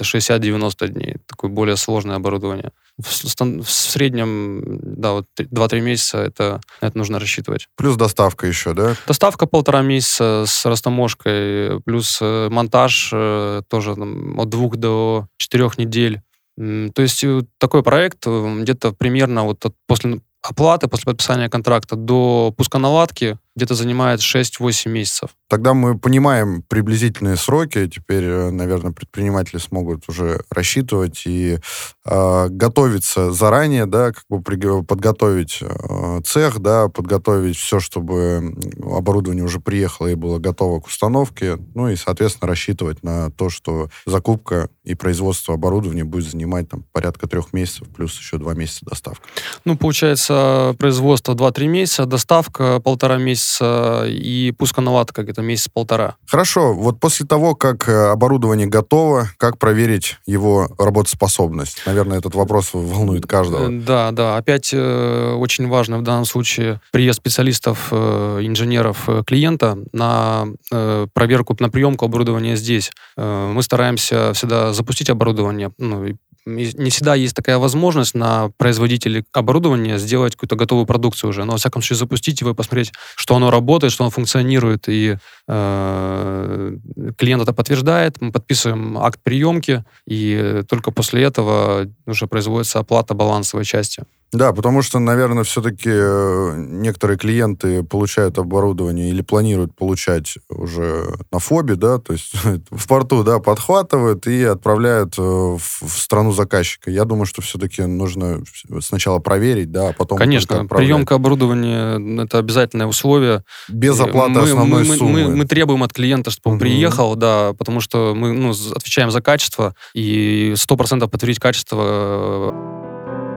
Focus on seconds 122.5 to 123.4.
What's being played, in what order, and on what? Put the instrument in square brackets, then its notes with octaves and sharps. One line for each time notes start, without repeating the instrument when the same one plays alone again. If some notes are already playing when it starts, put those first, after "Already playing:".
Already playing: [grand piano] B2 E3 G3 E4
B3
B2 G3 C4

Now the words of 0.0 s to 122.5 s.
60-90 дней. Такое более сложное оборудование. В, в среднем, да, вот 2-3 месяца это, это нужно рассчитывать. Плюс доставка еще, да? Доставка полтора месяца с растаможкой, плюс э, монтаж э, тоже там, от двух до четырех недель. То есть такой проект где-то примерно вот после оплаты, после подписания контракта до пусконаладки где-то занимает 6-8 месяцев. Тогда мы понимаем приблизительные сроки. Теперь, э, наверное, предприниматели смогут уже рассчитывать и э, готовиться заранее, да, как бы при, подготовить э, цех, да, подготовить все, чтобы оборудование уже приехало и было готово к установке. Ну и, соответственно, рассчитывать на то, что закупка и производство оборудования будет занимать там порядка трех месяцев, плюс еще два месяца доставка. Ну, получается, производство 2-3 месяца, доставка полтора месяца месяца и пусконаладка где-то месяц-полтора. Хорошо. Вот после того, как э, оборудование готово, как проверить его работоспособность? Наверное, этот вопрос волнует каждого. Э, да, да. Опять э, очень важно в данном случае приезд специалистов, э, инженеров э, клиента на э, проверку, на приемку оборудования здесь. Э, мы стараемся всегда запустить оборудование, ну, не всегда есть такая возможность на производителе оборудования сделать какую-то готовую продукцию уже. Но, во всяком случае, запустить его и посмотреть, что оно работает, что оно функционирует. И э, клиент это подтверждает, мы подписываем акт приемки, и только после этого уже производится оплата балансовой части. Да, потому что, наверное, все-таки э, некоторые клиенты получают оборудование или планируют получать уже на ФОБе, да, то есть в порту, да, подхватывают и отправляют э, в, страну заказчика. Я думаю, что все-таки нужно сначала проверить, да, а потом... Конечно, приемка оборудования— это обязательное условие. Без оплаты мы, основной мы, суммы. Мы, мы, мы требуем от клиента, чтобы он угу. приехал, да, потому что мы ну, отвечаем за качество, и 100% подтвердить качество